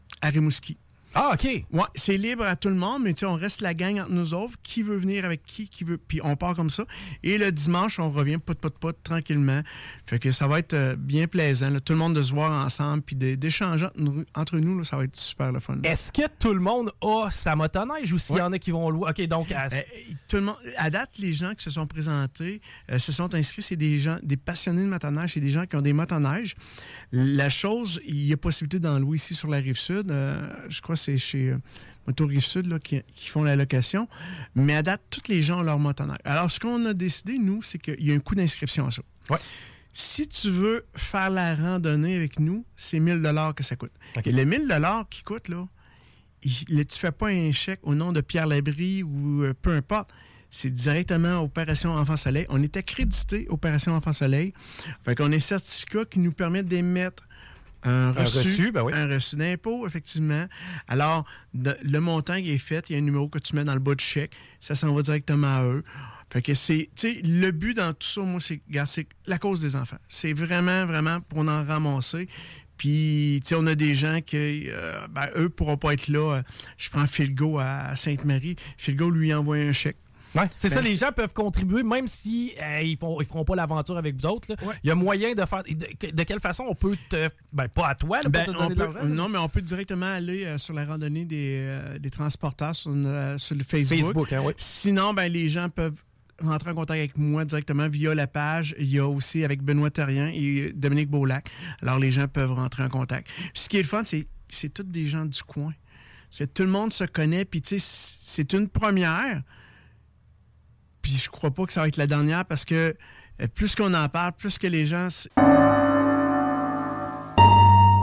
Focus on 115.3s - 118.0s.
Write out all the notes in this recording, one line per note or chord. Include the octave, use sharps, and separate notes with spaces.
G#1 C#4 D4 F#5
G2 A#5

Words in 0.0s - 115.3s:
à Rimouski. Ah, OK. Ouais, c'est libre à tout le monde, mais tu sais, on reste la gang entre nous autres. Qui veut venir avec qui, qui veut. Puis on part comme ça. Et le dimanche, on revient pot, pot, pot, tranquillement. Fait que ça va être euh, bien plaisant. Tout le monde de se voir ensemble, puis d'échanger entre nous, ça va être super le fun. Est-ce que tout le monde a sa motoneige ou s'il y en a qui vont louer? OK, donc. À... Euh, tout le monde, à date, les gens qui se sont présentés, euh, se sont inscrits, c'est des gens, des passionnés de motoneige, c'est des gens qui ont des motoneiges. La chose, il y a possibilité d'en louer ici sur la rive sud. je crois c'est chez euh, Moto Sud là, qui, font la location. Mais à date, tous les gens ont leur motoneige. Alors, ce qu'on a décidé, nous, c'est qu'il y a un coût d'inscription à ça. Si tu veux faire la randonnée avec nous, c'est 1000 dollars que ça coûte. Et les 1000 dollars qui coûtent, là, il, tu fais pas un chèque au nom de Pierre Labrie ou euh, peu importe. C'est directement Opération Enfant Soleil. On est accrédité Opération Enfant Soleil. Fait qu'on a un certificat qui nous permet d'émettre Un reçu, reçu, ben oui. un reçu d'impôt, effectivement. Alors, de- le montant qui est fait, il y a un numéro que tu mets dans le bas du chèque, ça s'en va directement à eux. Fait que c'est, tu sais, le but dans tout ça, moi, c'est, c'est la cause des enfants. C'est vraiment, vraiment pour en ramasser. Puis, tu sais, on a des gens qui, euh, ben, eux pourront pas être là. Euh, Je prends Philgo à Sainte-Marie. Philgo lui envoie un chèque. Ouais, c'est Ben, ça, les gens peuvent contribuer même si euh, ils font ils feront pas l'aventure avec vous autres. Ouais. Il y a moyen de faire. De, de quelle façon on peut te. Ben, pas à toi, là, Ben, pour te on donner de peut- non, mais on peut directement aller euh, sur la randonnée des, euh, des transporteurs sur, euh, sur le Facebook. Facebook, hein, oui. Sinon, ben, les gens peuvent rentrer en contact avec moi directement via la page. Il y a aussi avec Benoît Terrien et Dominique Beaulac. Alors, les gens peuvent rentrer en contact. Puis, ce qui est le fun, c'est c'est tous des gens du coin. Tout le monde se connaît, puis tu sais, c'est une première. Puis je crois pas que ça va être la dernière parce que euh, plus qu'on en parle, plus que les gens,